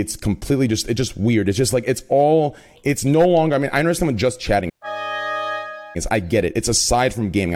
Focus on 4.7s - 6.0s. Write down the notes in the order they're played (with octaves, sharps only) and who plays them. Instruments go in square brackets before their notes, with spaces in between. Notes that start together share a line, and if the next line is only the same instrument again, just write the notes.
[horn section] G#2 D5 D#5 [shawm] G#5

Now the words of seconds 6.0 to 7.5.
is. I get it. It's aside from gaming.